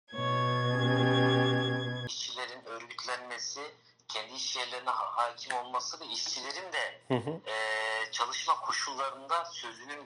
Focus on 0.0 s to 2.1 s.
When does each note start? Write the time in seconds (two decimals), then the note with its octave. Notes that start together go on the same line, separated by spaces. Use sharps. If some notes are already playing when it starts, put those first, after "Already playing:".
0.15 B2 C#5 G#6
0.73 C#4 G4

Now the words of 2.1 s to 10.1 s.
işçilerin örgütlenmesi, kendi iş yerlerine ha- hakim olması ve işçilerin de Hı hı. e, çalışma koşullarında sözünün